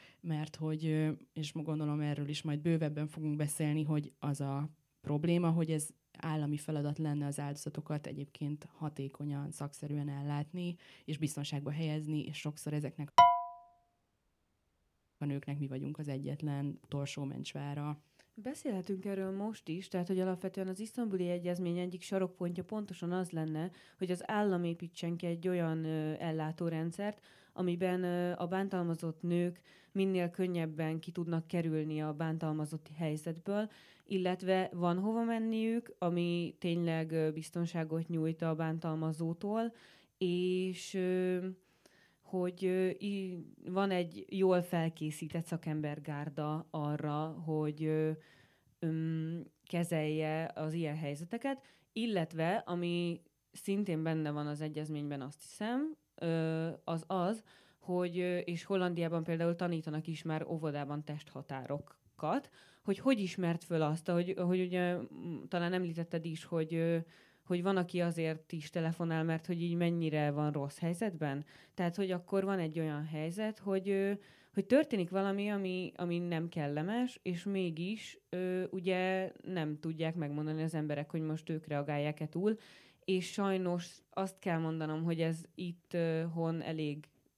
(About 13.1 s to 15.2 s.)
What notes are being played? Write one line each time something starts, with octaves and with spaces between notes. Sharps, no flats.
F5 B5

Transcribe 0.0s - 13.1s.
mert hogy, és gondolom erről is majd bővebben fogunk beszélni, hogy az a probléma, hogy ez állami feladat lenne az áldozatokat egyébként hatékonyan, szakszerűen ellátni, és biztonságba helyezni, és sokszor ezeknek